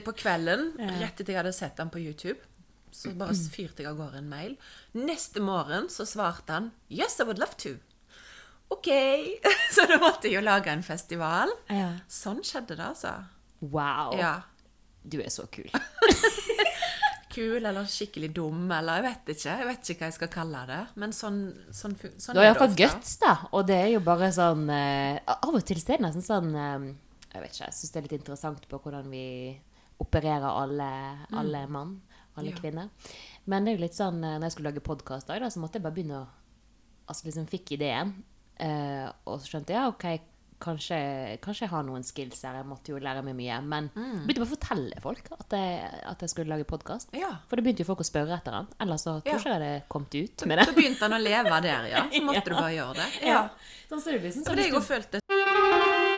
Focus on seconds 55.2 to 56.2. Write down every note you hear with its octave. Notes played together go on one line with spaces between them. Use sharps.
G4
G4
G#4
G4
F4
G4